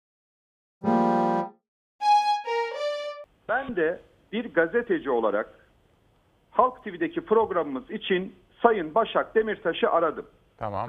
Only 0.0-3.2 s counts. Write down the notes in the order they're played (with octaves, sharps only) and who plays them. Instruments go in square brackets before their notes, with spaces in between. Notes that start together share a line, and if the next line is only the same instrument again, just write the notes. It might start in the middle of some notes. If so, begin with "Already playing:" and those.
[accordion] F3 G3 [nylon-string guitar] G#3 A#3
[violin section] G#5
A#4
D5